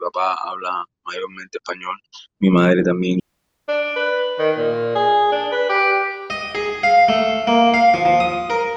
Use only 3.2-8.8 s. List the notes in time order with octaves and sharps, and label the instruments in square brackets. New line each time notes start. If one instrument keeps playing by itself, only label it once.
[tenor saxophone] D4
B4
D#3
A#2
G#4
D4
B4
G4
[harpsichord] D#5
G#4
F5
A3
A#3
F5
F3
F3
D#6
A#4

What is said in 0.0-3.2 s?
papá habla mayormente español, mi madre también,